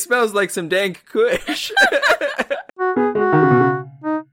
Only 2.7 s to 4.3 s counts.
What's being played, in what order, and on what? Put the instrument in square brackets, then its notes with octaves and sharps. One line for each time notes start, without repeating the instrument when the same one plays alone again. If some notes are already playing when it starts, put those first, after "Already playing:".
[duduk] F#4
[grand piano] B3 [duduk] G#4
[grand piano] G#3 [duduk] F#4
[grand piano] D#3
C#3
B2
C#3
[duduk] D#4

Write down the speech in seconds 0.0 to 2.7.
smells like some dank kush.